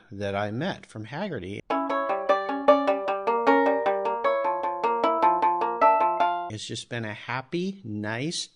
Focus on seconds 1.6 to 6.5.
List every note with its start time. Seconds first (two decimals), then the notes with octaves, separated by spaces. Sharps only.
1.70 C#4 E4
1.89 E4 C#5
2.09 G3
2.29 G3 D5
2.49 C#4
2.68 C#4 D5
2.87 G3
3.08 G3
3.27 A#3
3.47 C#4 A#4
3.66 G3
3.86 G3
4.05 A#3
4.24 E4 C#5
4.44 F3
4.63 F3
4.84 A#3
5.04 E4
5.22 F3
5.42 F3
5.61 A#3
5.81 D4 E5
6.00 F3
6.20 F3 F5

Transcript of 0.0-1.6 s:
that I met from Hagerty